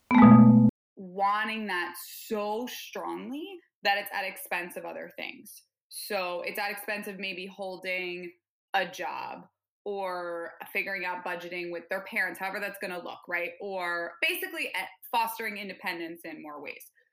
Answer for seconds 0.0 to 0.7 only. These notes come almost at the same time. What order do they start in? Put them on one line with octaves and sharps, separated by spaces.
B3 A3 G#3 B2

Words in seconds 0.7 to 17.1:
wanting that so strongly that it's at expense of other things. So it's at expense of maybe holding a job or figuring out budgeting with their parents, however that's going to look, right? Or basically eh, fostering independence in more ways.